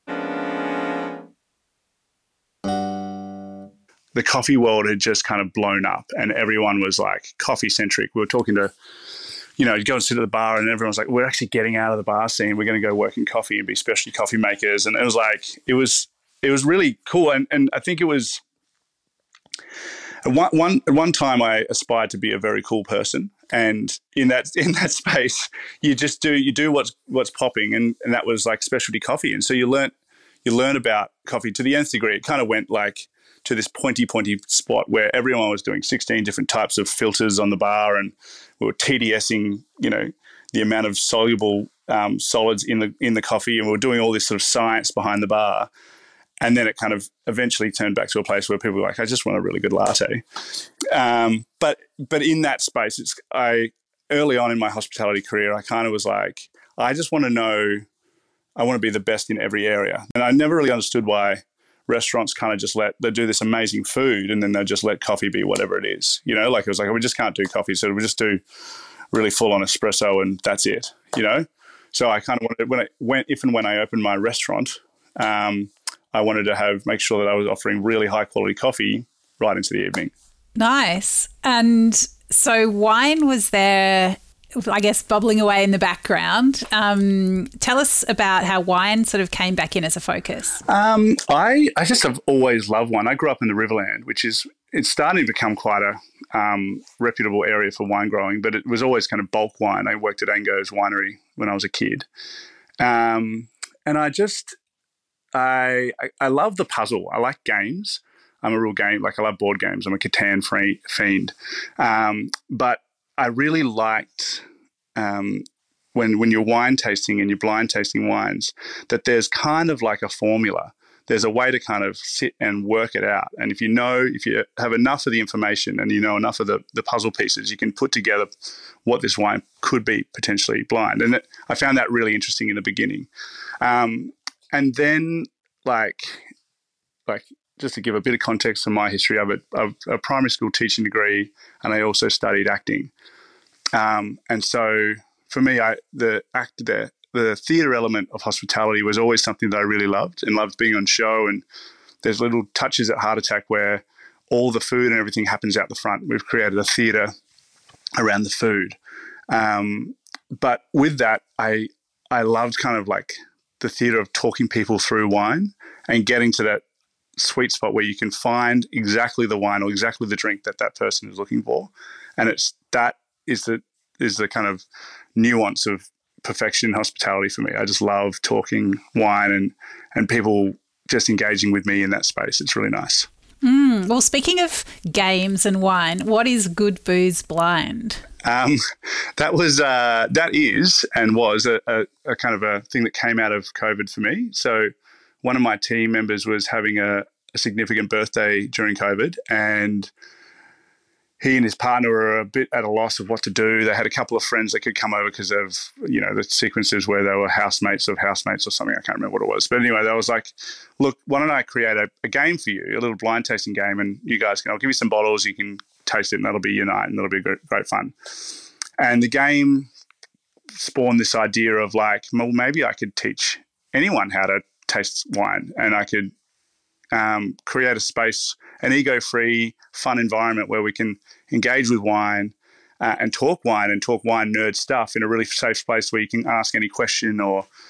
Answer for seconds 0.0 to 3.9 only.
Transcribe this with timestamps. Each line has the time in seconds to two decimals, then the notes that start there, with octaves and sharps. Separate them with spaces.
0.08 F3 G#3 A#3 B3 C#4 D4
2.64 G2 F#4